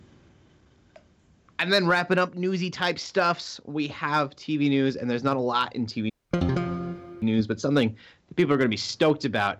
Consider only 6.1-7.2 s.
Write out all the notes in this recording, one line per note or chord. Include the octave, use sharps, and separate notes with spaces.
F3
F2
C3
F3